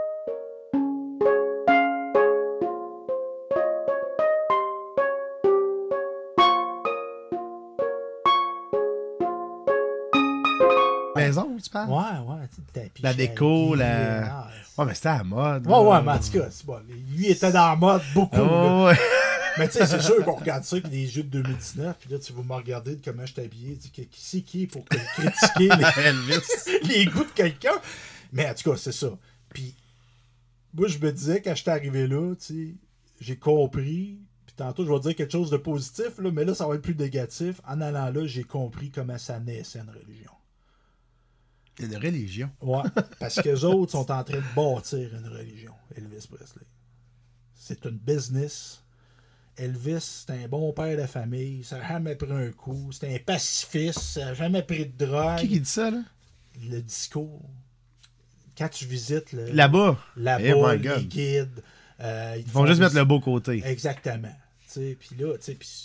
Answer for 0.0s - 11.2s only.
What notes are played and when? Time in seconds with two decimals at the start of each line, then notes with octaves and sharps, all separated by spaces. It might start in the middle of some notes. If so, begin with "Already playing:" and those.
Already playing: D#5
0.27 A#4 C#5
0.74 C#4
1.21 G#4 C#5
1.68 C#4 F5
2.15 G#4 C#5
2.62 F4
3.09 C5
3.51 C#5
3.56 F4 D#5
3.88 C#5
4.03 C5
4.19 D#5
4.50 G4 C6
4.98 C#5
5.44 G4
5.91 C#5
6.38 F4 C#6
6.85 A#4 C#5 D#6
7.32 F4
7.79 A#4 C#5
8.26 F4 C#6
8.73 G#4 C#5
9.20 F4
9.67 G#4 C#5
10.13 C#4 D#6
10.45 D#6
10.60 F4 G#4 C5
10.70 D#6
10.77 C#6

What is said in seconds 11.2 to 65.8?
maison, tu parles? Ouais, ouais, tapis La déco, la- ah, c'est- Ouais, mais c'était à la mode. Ouais, là. ouais, mais en tout cas, c'est bon. Lui était dans la mode beaucoup. ouais. Mais tu sais, c'est sûr qu'on regarde ça, puis les jeux de 2019, puis là, tu vas me regarder de comment je habillé. Tu sais, qui c'est qui pour que- critiquer les, les goûts de quelqu'un? Mais en tout cas, c'est ça. Puis, moi, je me disais, quand j'étais arrivé là, tu sais, j'ai compris. Tantôt, je vais dire quelque chose de positif, là, mais là, ça va être plus négatif. En allant là, j'ai compris comment ça naissait une religion. Une religion? Ouais, parce que les autres sont en train de bâtir une religion, Elvis Presley. C'est une business. Elvis, c'est un bon père de famille. Ça n'a jamais pris un coup. C'est un pacifiste. Ça n'a jamais pris de drogue. Qui qui dit ça, là? Le discours. Quand tu visites le, Là-bas. là-bas, Eh, les guides, euh, ils, Ils vont juste mettre le beau côté. Exactement. Tu Puis là, tu sais, puis